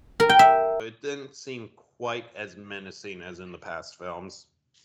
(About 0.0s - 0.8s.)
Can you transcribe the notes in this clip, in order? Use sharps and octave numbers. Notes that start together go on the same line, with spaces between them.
A#4
G5
E5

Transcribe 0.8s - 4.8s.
It didn't seem quite as menacing as in the past films.